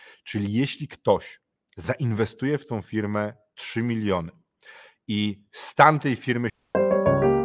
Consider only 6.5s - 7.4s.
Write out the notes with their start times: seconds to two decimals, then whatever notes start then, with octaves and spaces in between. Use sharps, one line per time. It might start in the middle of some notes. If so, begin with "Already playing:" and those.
6.75 G3 C5
6.90 G3 C#5
7.06 C#2 C#5
7.22 A#3 G4